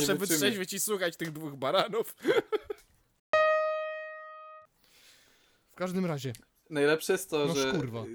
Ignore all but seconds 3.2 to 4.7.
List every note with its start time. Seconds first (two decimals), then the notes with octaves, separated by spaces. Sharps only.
3.33 D#5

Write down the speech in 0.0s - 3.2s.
Muszę wytrzeźwieć i słuchać tych dwóch baranów.